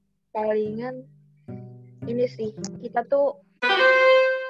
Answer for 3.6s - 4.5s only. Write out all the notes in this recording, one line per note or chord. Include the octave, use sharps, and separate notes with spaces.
B4
G4
F#4
C5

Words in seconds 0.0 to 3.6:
palingan ini sih kita tuh